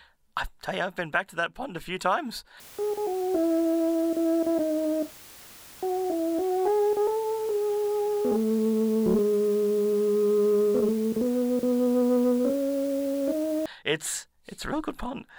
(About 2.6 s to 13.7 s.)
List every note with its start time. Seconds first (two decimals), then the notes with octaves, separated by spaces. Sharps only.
2.78 G#4
2.97 G#4
3.07 F#4
3.34 E4
4.16 E4
4.46 E4
4.59 D#4
5.82 F#4
6.10 E4
6.38 F#4
6.65 G#4
6.97 G#4
7.07 A4
7.49 G#4
8.25 B3
8.32 A3
9.06 F#3
9.14 G#3
10.74 B3
10.80 A3
11.16 A3
11.21 B3
11.63 B3
12.45 C#4
13.27 D#4